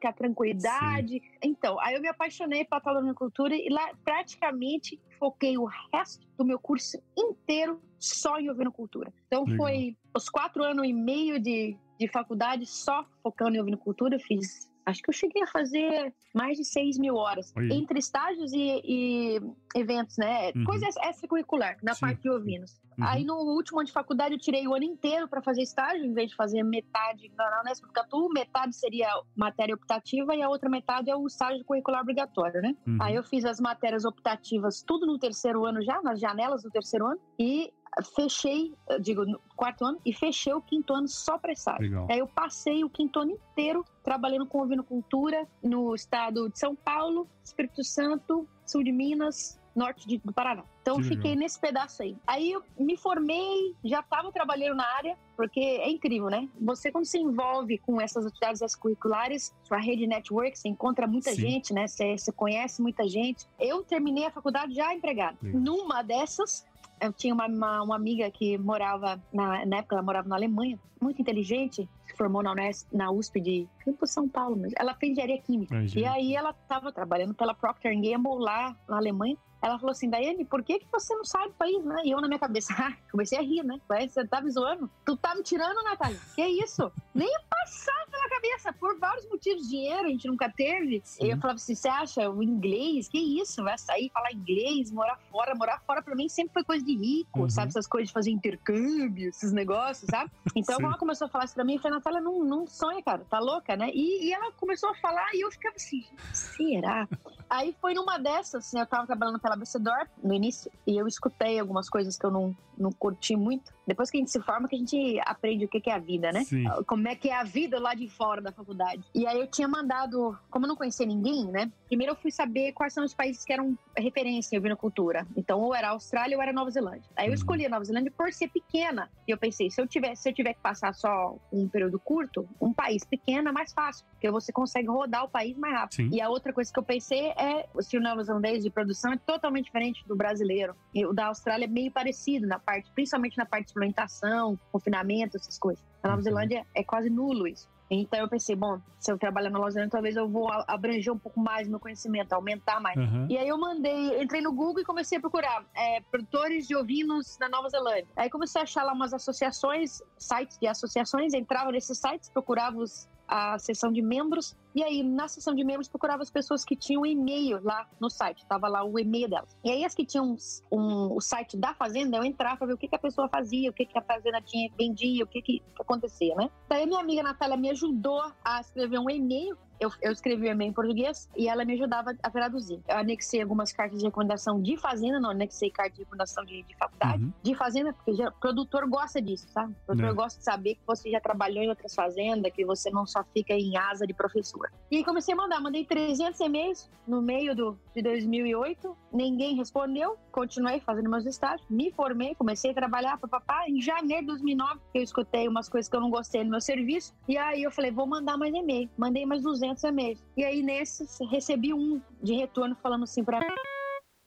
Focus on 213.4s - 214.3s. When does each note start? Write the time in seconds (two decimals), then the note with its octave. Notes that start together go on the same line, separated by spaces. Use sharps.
213.41 E4
213.49 F#4
213.57 C5
213.64 C#5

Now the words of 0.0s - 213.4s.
Que é a tranquilidade. Sim. Então, aí eu me apaixonei pela talonicultura e lá praticamente foquei o resto do meu curso inteiro só em ovinocultura. Então Legal. foi os quatro anos e meio de, de faculdade só focando em ovinocultura, eu fiz acho que eu cheguei a fazer mais de 6 mil horas Oi. entre estágios e, e, eventos, né? Uhum. Coisa extracurricular, na Sim. parte de ovinos. Uhum. Aí no último ano de faculdade eu tirei o ano inteiro para fazer estágio, em vez de fazer metade na Unesp Catu, metade seria matéria optativa e a outra metade é o estágio curricular obrigatório, né? Uhum. Aí eu fiz as matérias optativas tudo no terceiro ano já, nas janelas do terceiro ano, e fechei, digo, quarto ano, e fechei o quinto ano só para estágio. Aí eu passei o quinto ano inteiro trabalhando com ovinocultura no estado de São Paulo, Espírito Santo, sul de Minas, norte de, do Paraná. Então eu fiquei nesse pedaço aí. Aí eu me formei, já estava trabalhando na área, porque é incrível, né? Você quando se envolve com essas atividades extracurriculares, sua rede network, você encontra muita Sim. gente, né? Você, você, conhece muita gente. Eu terminei a faculdade já empregada. Numa dessas, eu tinha uma, uma, uma, amiga que morava, na, na época ela morava na Alemanha, muito inteligente, se formou na, na USP de Campo São Paulo, mas ela fez engenharia química. E aí ela estava trabalhando pela Procter Gamble lá na Alemanha. Ela falou assim, Daiane, por que, que você não sai do país, né? E eu na minha cabeça, ah, comecei a rir, né? Você tá me zoando? Tu tá me tirando, Natália? Que isso? Nem passava pela cabeça, por vários motivos. Dinheiro a gente nunca teve. Sim. E eu falava assim, você acha o inglês? Que isso? Vai sair, falar inglês, morar fora. Morar fora pra mim sempre foi coisa de rico, uhum. sabe? Essas coisas de fazer intercâmbio, esses negócios, sabe? Então, ela começou a falar isso pra mim, eu falei, Natália, não, não sonha, cara, tá louca, né? E, e ela começou a falar e eu ficava assim, será? Aí foi numa dessas, assim, eu tava trabalhando pela Becedor no início e eu escutei algumas coisas que eu não, não curti muito. Depois que a gente se forma, que a gente aprende o que é a vida, né? Sim. Como é que é a vida lá de fora da faculdade. E aí eu tinha mandado, como eu não conhecia ninguém, né? Primeiro eu fui saber quais são os países que eram referência em ovinocultura. Então, ou era Austrália ou era Nova Zelândia. Aí eu uhum. escolhi a Nova Zelândia por ser pequena. E eu pensei, se eu tiver, se eu tiver que passar só um período curto, um país pequeno é mais fácil, porque você consegue rodar o país mais rápido. Sim. E a outra coisa que eu pensei é, o estilo neozelandês de produção é totalmente diferente do brasileiro. E o da Austrália é meio parecido na parte, principalmente na parte de suplementação, confinamento, essas coisas. A Nova. Zelândia é quase nulo isso. Então eu pensei, bom, se eu trabalhar na Nova Zelândia, talvez eu vou abranger um pouco mais meu conhecimento, aumentar mais. Uhum. E aí eu mandei, entrei no Google e comecei a procurar é, produtores de ovinos na Nova Zelândia. Aí comecei a achar lá umas associações, sites de associações, entrava nesses sites, procurava os, a seção de membros e aí, na seção de membros, procurava as pessoas que tinham e-mail lá no site. Tava lá o e-mail delas. E aí, as que tinham um, o site da fazenda, eu entrava pra ver o que, que a pessoa fazia, o que, que a fazenda tinha, vendia, o que, que acontecia, né? Daí, minha amiga Natália me ajudou a escrever um e-mail eu, eu escrevi o e-mail em português e ela me ajudava a traduzir. Eu anexei algumas cartas de recomendação de fazenda, não anexei carta de recomendação de, de faculdade, uhum. de fazenda, porque já, o produtor gosta disso, sabe? O produtor é. gosta de saber que você já trabalhou em outras fazendas, que você não só fica em asa de professor. E comecei a mandar, mandei 300 e-mails no meio do, de 2008, ninguém respondeu, continuei fazendo meus estágios, me formei, comecei a trabalhar para papai. Em janeiro de 2009, eu escutei umas coisas que eu não gostei no meu serviço, e aí eu falei, vou mandar mais e-mail. Mandei mais 200 e-mails. E aí nesses, recebi um de retorno falando assim para